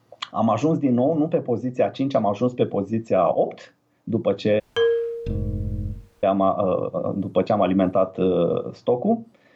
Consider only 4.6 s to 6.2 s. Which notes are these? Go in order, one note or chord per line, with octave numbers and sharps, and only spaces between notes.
A#4
F1 G#2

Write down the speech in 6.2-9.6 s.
am, uh, după ce am alimentat uh, stocul.